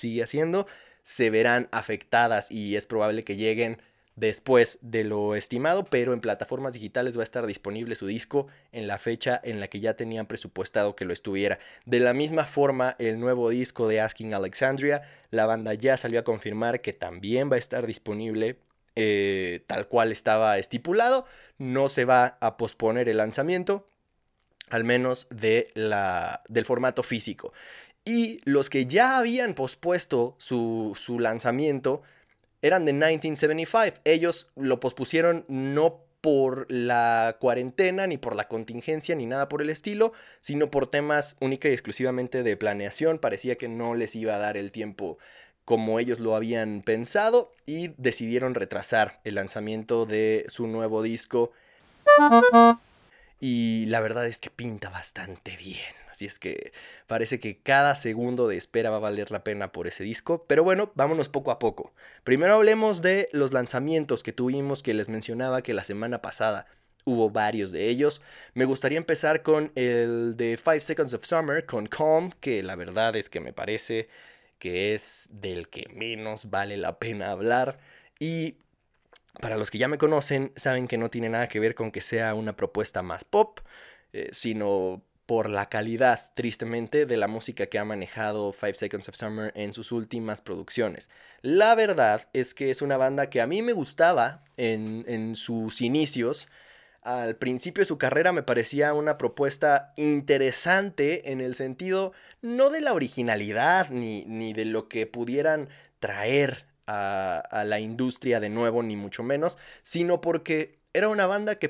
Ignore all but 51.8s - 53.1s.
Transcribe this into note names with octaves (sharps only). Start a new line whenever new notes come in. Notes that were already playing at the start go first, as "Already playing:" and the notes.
D5
D4
A#3
B4
A#3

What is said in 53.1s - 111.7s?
y la verdad es que pinta bastante bien. Así es que parece que cada segundo de espera va a valer la pena por ese disco. Pero bueno, vámonos poco a poco. Primero hablemos de los lanzamientos que tuvimos que les mencionaba que la semana pasada hubo varios de ellos. Me gustaría empezar con el de 5 Seconds of Summer, con Calm, que la verdad es que me parece que es del que menos vale la pena hablar. Y para los que ya me conocen, saben que no tiene nada que ver con que sea una propuesta más pop, eh, sino por la calidad, tristemente, de la música que ha manejado Five Seconds of Summer en sus últimas producciones. La verdad es que es una banda que a mí me gustaba en, en sus inicios. Al principio de su carrera me parecía una propuesta interesante en el sentido no de la originalidad ni, ni de lo que pudieran traer a, la industria de nuevo, ni mucho menos, sino porque era una banda que